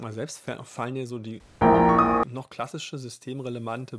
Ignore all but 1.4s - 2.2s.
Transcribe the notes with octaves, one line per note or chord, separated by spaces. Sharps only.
A#1 A#2 A#3 E4 G5 A#5
G5 A#5
C#6
D#6